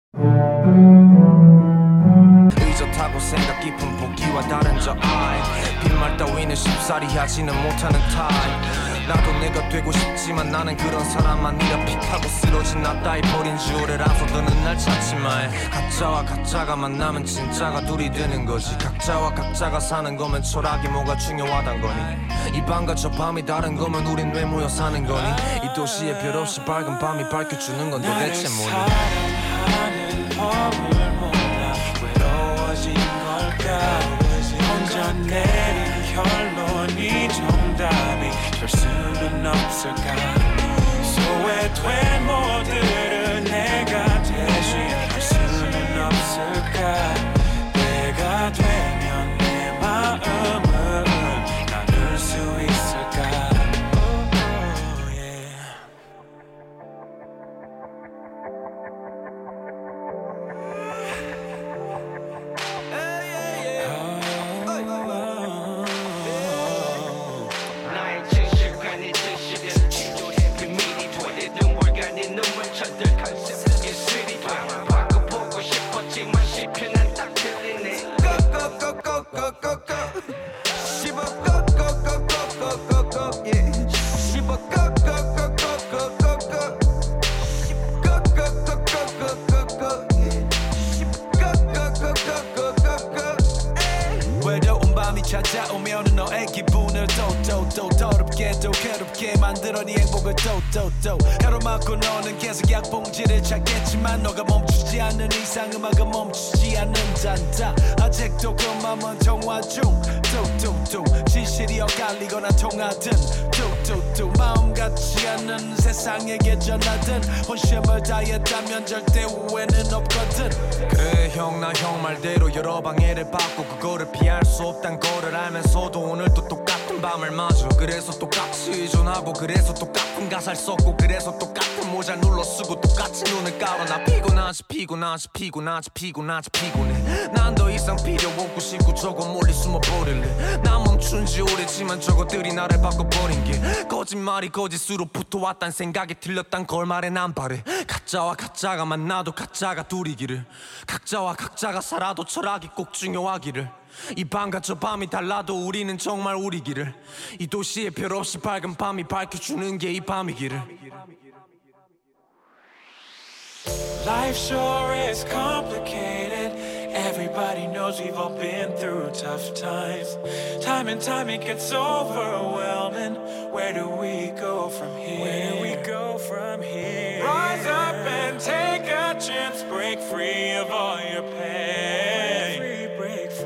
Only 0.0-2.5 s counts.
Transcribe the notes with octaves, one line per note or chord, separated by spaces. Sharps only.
A#2 D3
F#3
A2 E3
E3
A2 F#3